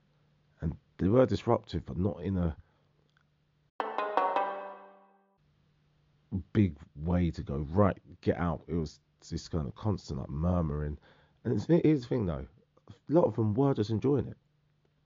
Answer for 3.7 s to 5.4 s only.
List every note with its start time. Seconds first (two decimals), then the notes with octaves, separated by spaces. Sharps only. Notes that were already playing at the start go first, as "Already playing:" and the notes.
3.80 A3
3.98 G#3
4.17 F#3
4.36 G3